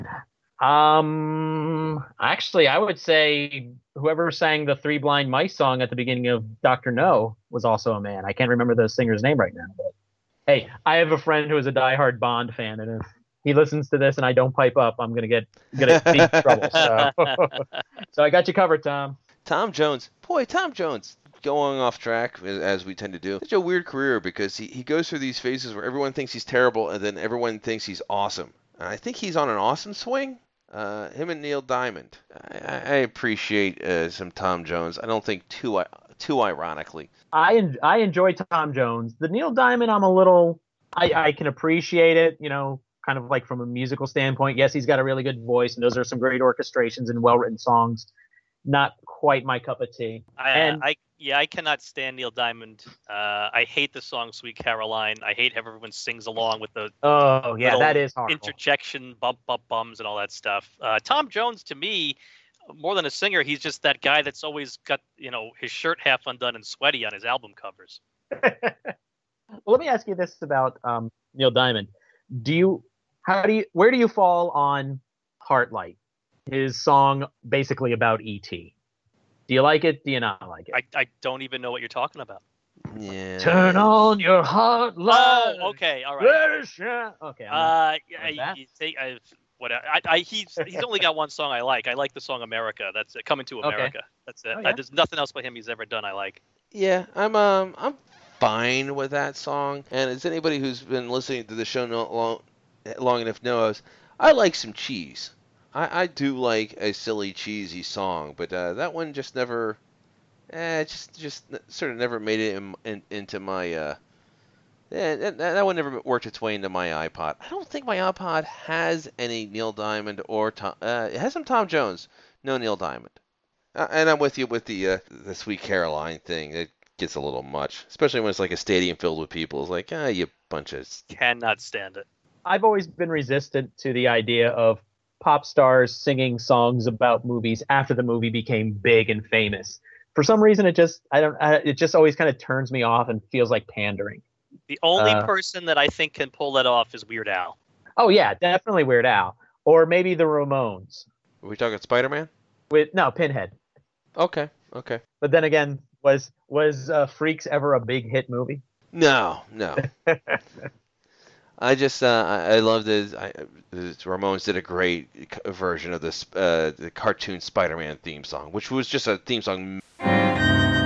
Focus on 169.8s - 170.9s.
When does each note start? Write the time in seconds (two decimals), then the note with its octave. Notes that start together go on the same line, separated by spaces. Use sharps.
170.00 G#2 D3 F#3 G3 C4 F4
170.38 D2 G2 C3 D#4 G6 A#6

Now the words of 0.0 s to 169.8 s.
Um, actually, I would say whoever sang the Three Blind Mice song at the beginning of Doctor No was also a man. I can't remember the singer's name right now, but hey, I have a friend who is a diehard Bond fan, and if he listens to this and I don't pipe up, I'm gonna get gonna deep trouble. So. so I got you covered, Tom. Tom Jones, boy, Tom Jones. Going off track as we tend to do. Such a weird career because he, he goes through these phases where everyone thinks he's terrible and then everyone thinks he's awesome. I think he's on an awesome swing uh, him and Neil Diamond. I, I appreciate uh, some Tom Jones. I don't think too too ironically. I I enjoy Tom Jones. The Neil Diamond, I'm a little. I I can appreciate it. You know, kind of like from a musical standpoint. Yes, he's got a really good voice, and those are some great orchestrations and well written songs. Not quite my cup of tea. I, And- I yeah, I cannot stand Neil Diamond. Uh, I hate the song "Sweet Caroline." I hate how everyone sings along with the Oh yeah, that is horrible. interjection, bump, bump, bums, and all that stuff. Uh, Tom Jones, to me, more than a singer, he's just that guy that's always got you know his shirt half undone and sweaty on his album covers. well, let me ask you this about um, Neil Diamond. Do you how do you where do you fall on Heartlight? His song basically about ET. Do you like it? Do you not like it? I, I don't even know what you're talking about. Yeah. Turn on your heart light. Oh, okay, all right. Yes, yeah. Okay. I'm Uh, yeah, Like that? you take I, what I, I he's he's only got one song I like. I like the song America. That's it. Coming to Okay. America. That's it. Oh, yeah? there's nothing else by him he's ever done I like. Yeah, I'm um I'm fine with that song. And as anybody who's been listening to the show no, long, enough knows, I like some cheese. I, I do like a silly cheesy song, but uh, that one just never, eh, just just sort of never made it in, in, into my. Uh, yeah, that, that one never worked its way into my iPod. I don't think my iPod has any Neil Diamond or Tom. Uh, it has some Tom Jones, no Neil Diamond. Uh, and I'm with you with the uh, the Sweet Caroline thing. It gets a little much, especially when it's like a stadium filled with people. It's like, ah, you bunch of. Cannot stand it. I've always been resistant to the idea of pop stars singing songs about movies after the movie became big and famous. For some reason, it just I don't. I, it just always kind of turns me off and feels like pandering. The only Uh, person that I think can pull that off is Weird Al. Oh yeah, definitely Weird Al, or maybe the Ramones Are we talking Spider Man? with no Pinhead. Okay, okay. But then again, was was uh, Freaks ever a big hit movie? No, no. I just uh, I, I love this. Ramones did a great version of this uh, the cartoon Spider-Man theme song, which was just a theme song